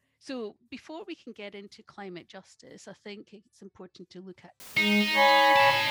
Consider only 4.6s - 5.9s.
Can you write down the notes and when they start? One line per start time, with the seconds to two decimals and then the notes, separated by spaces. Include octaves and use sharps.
4.77 G#3 D#4
5.16 C#5 G#5 B5
5.56 D#5 A5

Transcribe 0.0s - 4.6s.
so before we can get into climate justice, I think it's important to look at